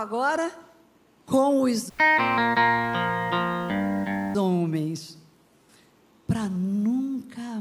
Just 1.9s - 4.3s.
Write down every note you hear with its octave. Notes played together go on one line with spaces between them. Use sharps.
D#4
A#2 C4
A#3
A#2 A#3
F3
F3
G2
G2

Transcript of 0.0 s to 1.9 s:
agora com os